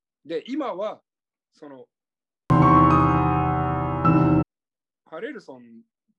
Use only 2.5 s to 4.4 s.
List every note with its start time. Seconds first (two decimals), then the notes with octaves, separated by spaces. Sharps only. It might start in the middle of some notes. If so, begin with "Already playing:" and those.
Already playing: E2 C3 D#3 C6
2.62 C#6
2.90 D#6
4.04 E2 C3 D#3 E6